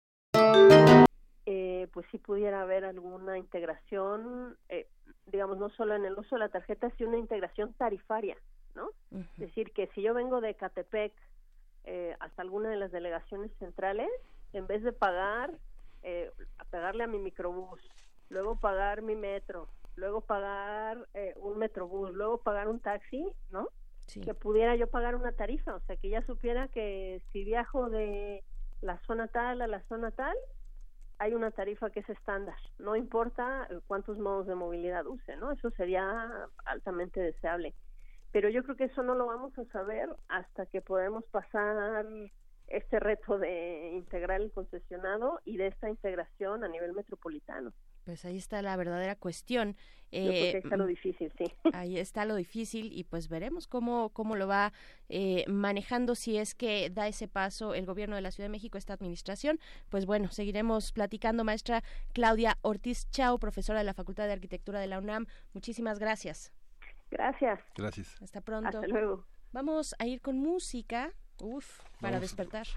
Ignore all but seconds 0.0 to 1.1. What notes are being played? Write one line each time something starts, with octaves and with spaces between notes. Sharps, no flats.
A3 D6 E6
G4
D#3 D#5 C6
B3 D#4 F#4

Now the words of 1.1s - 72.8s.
eh, pues sí pudiera haber alguna integración, eh, digamos, no solo en el uso de la tarjeta, sino una integración tarifaria, ¿no? Es decir, que si yo vengo de Catepec eh, hasta alguna de las delegaciones centrales, en vez de pagar, eh, a pagarle a mi microbús, luego pagar mi metro, luego pagar eh, un metrobús, luego pagar un taxi, ¿no? Que pudiera yo pagar una tarifa, o sea, que ya supiera que si viajo de la zona tal a la zona tal, hay una tarifa que es estándar, no importa cuántos modos de movilidad use, ¿no? Eso sería altamente deseable. Pero yo creo que eso no lo vamos a saber hasta que podamos pasar este reto de integrar el concesionado y de esta integración a nivel metropolitano. Pues ahí está la verdadera cuestión. Eh, ahí está lo difícil, sí. Ahí está lo difícil y pues veremos cómo, cómo lo va eh, manejando si es que da ese paso el gobierno de la Ciudad de México, esta administración. Pues bueno, seguiremos platicando, maestra Claudia Ortiz Chao, profesora de la Facultad de Arquitectura de la UNAM. Muchísimas gracias. Gracias. Gracias. Hasta pronto. Hasta luego. Vamos a ir con música. Uf, para despertar.